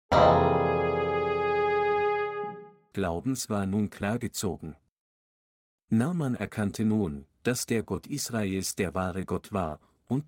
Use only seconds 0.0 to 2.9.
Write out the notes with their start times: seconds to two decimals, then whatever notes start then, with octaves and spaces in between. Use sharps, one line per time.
0.12 F2 C3 E3 G3 A#3 G#4 D#5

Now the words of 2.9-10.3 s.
Glaubens war nun klar gezogen. Naaman erkannte nun, dass der Gott Israels der wahre Gott war, und